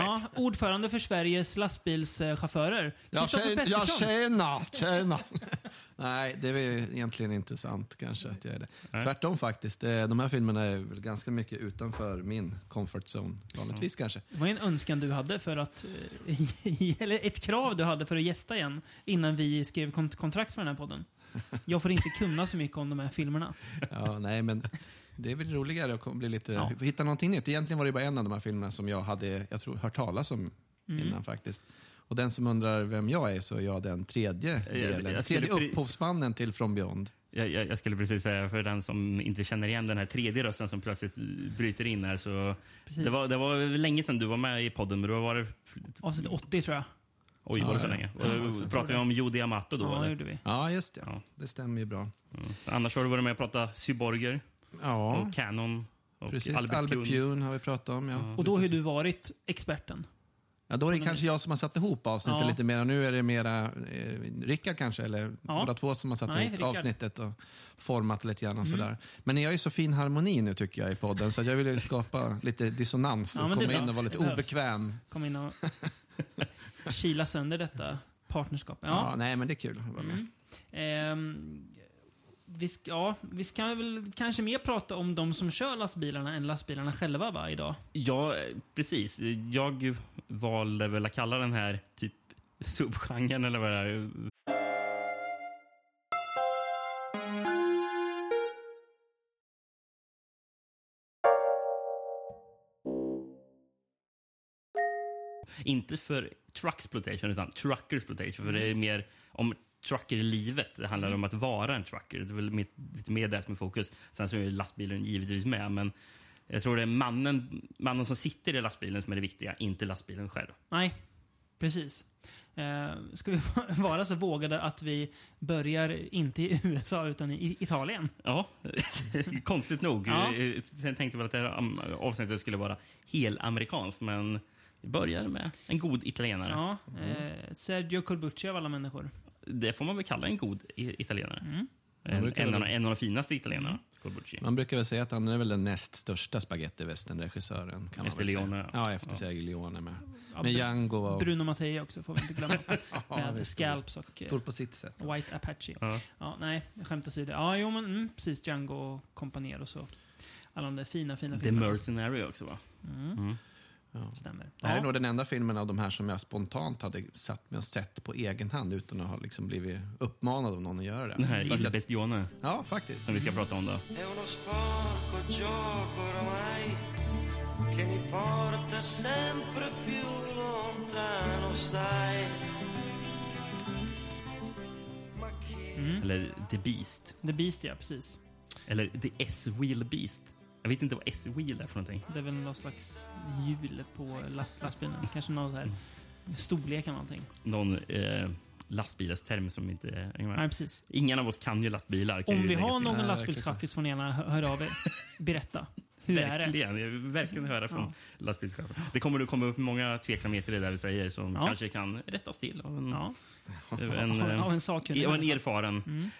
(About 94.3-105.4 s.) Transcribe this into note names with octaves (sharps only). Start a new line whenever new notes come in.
G#2 D4 C5 E5 F5
F5 E6
C5 G5
G#3
F4 G#5 F#6
A#4
A#4 C#5 D5 F5 G5
C2
G#4 F5 A#6